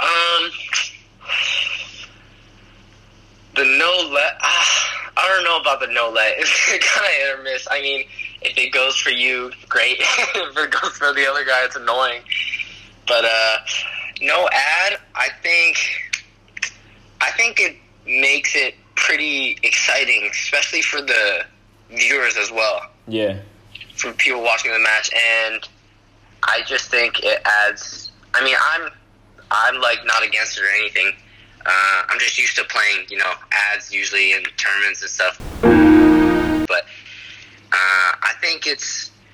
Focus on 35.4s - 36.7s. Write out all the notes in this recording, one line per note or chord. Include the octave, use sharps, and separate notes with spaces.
F2 A#3 D#4